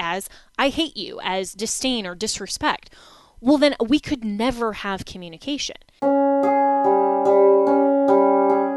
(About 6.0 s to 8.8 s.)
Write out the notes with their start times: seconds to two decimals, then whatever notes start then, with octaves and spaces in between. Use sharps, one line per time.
6.02 C#4
6.43 G#4
6.84 G3
7.25 G3
7.67 C#4
8.08 G3
8.50 G#4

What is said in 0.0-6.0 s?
as, I hate you, as disdain or disrespect. Well, then we could never have communication